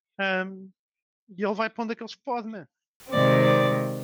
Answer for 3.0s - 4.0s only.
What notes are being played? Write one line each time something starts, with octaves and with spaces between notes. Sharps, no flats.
C3 D#3 G#3 C4 D5
D5